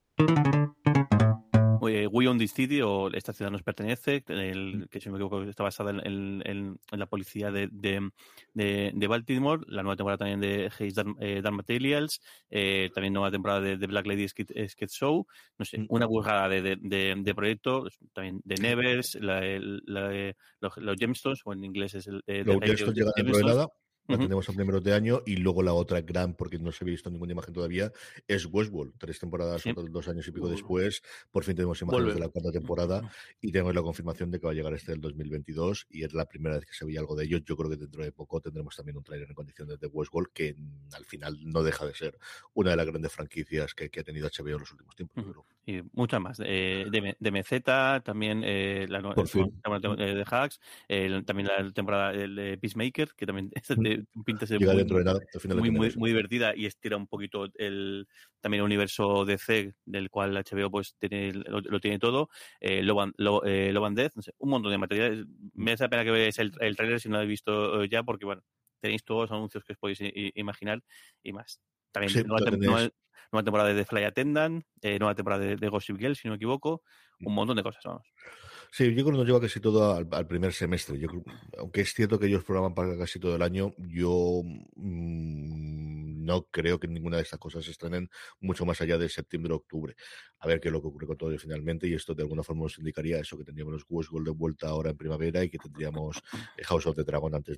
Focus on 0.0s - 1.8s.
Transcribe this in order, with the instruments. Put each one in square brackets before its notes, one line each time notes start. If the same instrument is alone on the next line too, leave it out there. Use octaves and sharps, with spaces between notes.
[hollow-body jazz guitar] D#3
E3
D3
C#3
D3
D3
C#3
G#2
A2
A2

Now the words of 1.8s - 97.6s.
eh, We Own This City o Esta ciudad nos pertenece, el, que si me equivoco está basada en, en, en la policía de, de, de, Baltimore, la nueva temporada también de Hayes Dark, eh, Materials, eh, también nueva temporada de, de Black Lady Skid, Show, no sé, una burrada de, de, proyectos, también de Nevers, la, la, los, los, Gemstones, o en inglés es el... los Gemstones llegan la tenemos a primeros de año y luego la otra gran, porque no se ha visto ninguna imagen todavía, es Westworld. Tres temporadas, dos años y pico después, por fin tenemos imágenes de la cuarta temporada y tenemos la confirmación de que va a llegar este del 2022 y es la primera vez que se veía algo de ellos. Yo creo que dentro de poco tendremos también un trailer en condiciones de Westworld que al final no deja de ser una de las grandes franquicias que, ha tenido HBO en los últimos tiempos. Y muchas más. Eh, de, de también eh, la, temporada de Hacks, también la temporada de Peacemaker, que también es de pinta ser muy, muy, muy, divertida y estira un poquito el también el universo DC del cual HBO pues tiene, lo, tiene todo. Eh, Love, eh, Death, no sé, un montón de materiales. Me hace pena que veáis el, el trailer si no lo habéis visto eh, ya porque bueno, tenéis todos los anuncios que os podéis imaginar y más. También nueva, temporada de Fly Attendant, eh, nueva temporada de, de Gossip Girl, si no me equivoco, un montón de cosas, vamos. Sí, yo creo que nos lleva casi todo al, primer semestre. Yo aunque es cierto que ellos programan para casi todo el año, yo mmm, no creo que ninguna de estas cosas se estrenen mucho más allá de septiembre o octubre. A ver qué es lo que ocurre con todo ello finalmente, y esto de alguna forma nos indicaría eso, que tendríamos los Westworld de vuelta ahora en primavera y que tendríamos House of the Dragon antes